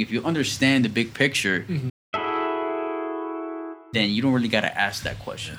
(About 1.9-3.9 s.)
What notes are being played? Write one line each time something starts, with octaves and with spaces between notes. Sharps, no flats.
E4 F#4 G#4 A4 E5